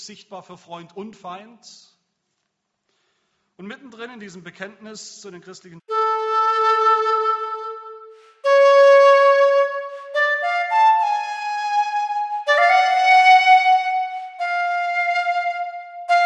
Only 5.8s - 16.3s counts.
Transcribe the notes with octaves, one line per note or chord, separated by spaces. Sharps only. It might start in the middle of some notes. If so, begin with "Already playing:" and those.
A4
C#5
D5
F5
A5
A5
G#5
D5
F5
F#5
F5
F5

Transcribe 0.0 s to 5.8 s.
sichtbar für Freund und Feind. Und mittendrin in diesem Bekenntnis zu den christlichen